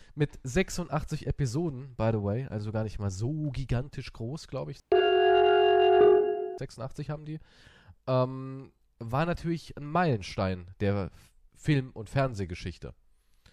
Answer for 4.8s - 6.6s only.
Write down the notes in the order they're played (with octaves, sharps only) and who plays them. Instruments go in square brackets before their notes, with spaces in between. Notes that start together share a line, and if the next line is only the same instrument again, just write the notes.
[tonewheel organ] F#4 G#4 F5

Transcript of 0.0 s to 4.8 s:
mit 86 Episoden, by the way, also gar nicht mal so gigantisch groß, glaube ich,